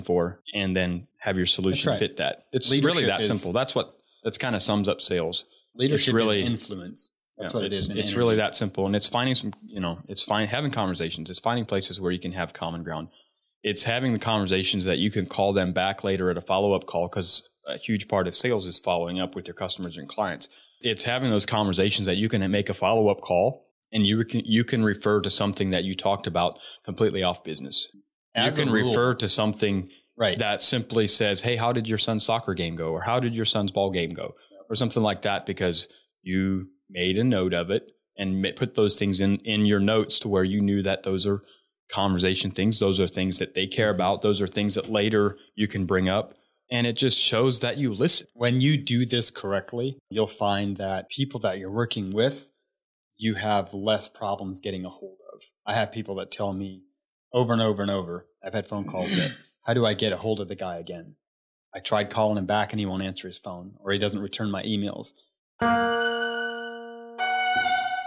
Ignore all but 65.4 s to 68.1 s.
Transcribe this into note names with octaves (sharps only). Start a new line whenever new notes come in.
A#3 F#6
F#5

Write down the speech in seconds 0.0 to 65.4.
for, and then have your solution right. fit that. It's Leadership really that is- simple. That's what that's kind of sums up sales. Leadership really- is influence. That's what it's, It's energy. really that simple, and it's finding some. You know, it's fine having conversations. It's finding places where you can have common ground. It's having the conversations that you can call them back later at a follow up call because a huge part of sales is following up with your customers and clients. It's having those conversations that you can make a follow up call and you can you can refer to something that you talked about completely off business. As you can refer to something right. that simply says, "Hey, how did your son's soccer game go?" or "How did your son's ball game go?" or something like that because you made a note of it and put those things in in your notes to where you knew that those are conversation things. Those are things that they care about. Those are things that later you can bring up, and it just shows that you listen. when you do this correctly, you'll find that people that you're working with, you have less problems getting a hold of. I have people that tell me over and over and over, I've had phone calls that, how do I get a hold of the guy again? I tried calling him back and he won't answer his phone or he doesn't return my emails.